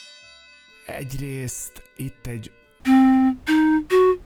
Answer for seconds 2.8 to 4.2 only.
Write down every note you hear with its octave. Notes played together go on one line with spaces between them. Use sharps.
C4
D#4
F#4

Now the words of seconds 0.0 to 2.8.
Egyrészt itt egy